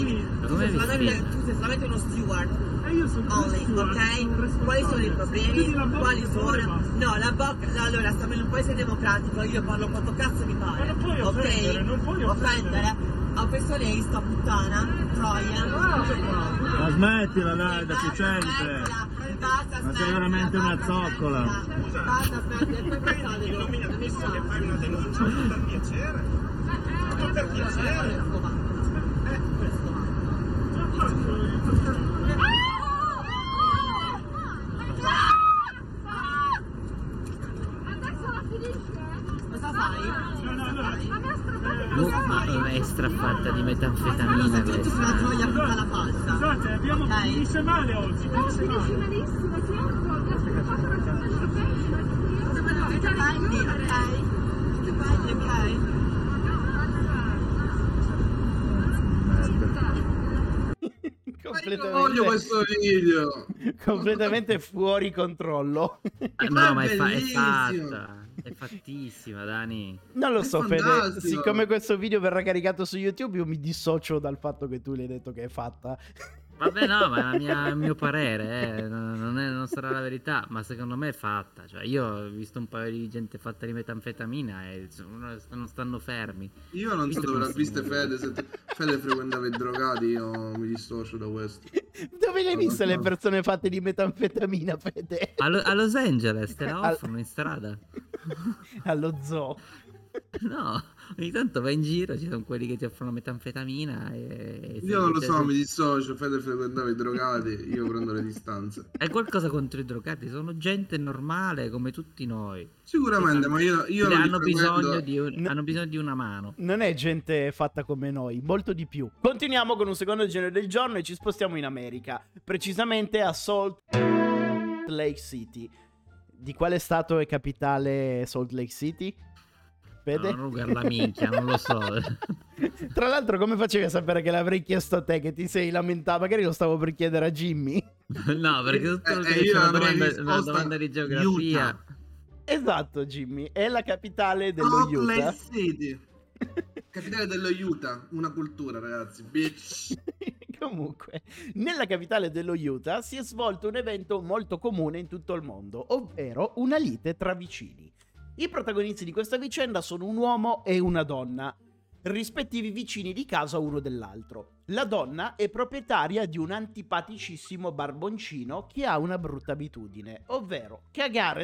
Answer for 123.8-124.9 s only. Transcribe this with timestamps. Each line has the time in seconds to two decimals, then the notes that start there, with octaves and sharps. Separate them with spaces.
123.93 B2 A3 E4